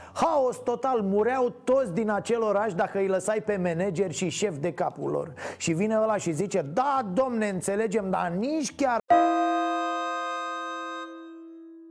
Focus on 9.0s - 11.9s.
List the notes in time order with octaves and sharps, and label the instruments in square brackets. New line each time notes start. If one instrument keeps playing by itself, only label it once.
[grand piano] E4 D#5 [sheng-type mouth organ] C5 D#6 [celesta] F5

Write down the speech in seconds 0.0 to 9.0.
Haos total, mureau toți din acel oraș dacă îi lăsai pe manager și șef de capul lor. Și vine ăla și zice, da, domne, înțelegem, dar nici chiar